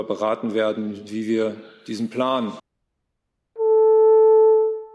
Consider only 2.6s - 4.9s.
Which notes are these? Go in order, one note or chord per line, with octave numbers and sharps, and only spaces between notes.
A4